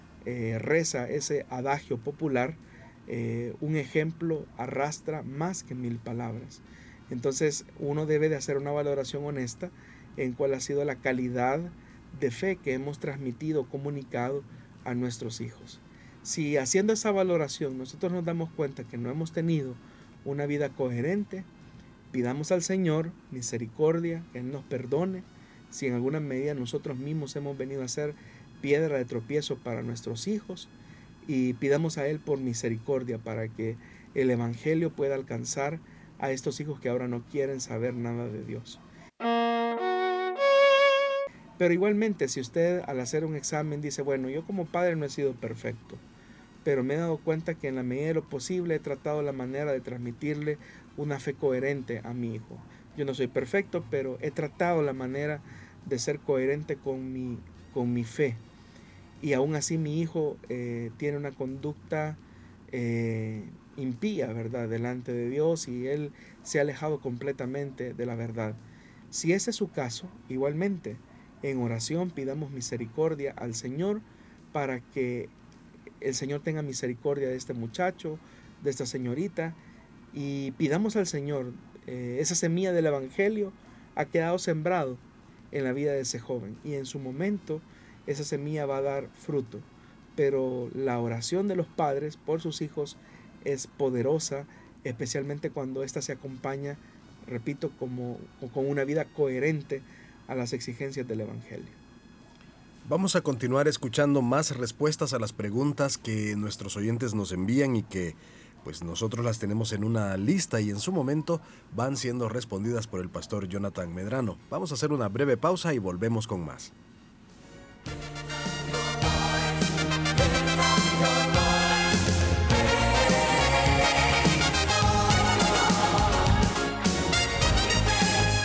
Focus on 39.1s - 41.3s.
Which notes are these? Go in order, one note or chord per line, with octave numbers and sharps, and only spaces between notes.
A#3
F#4
C#5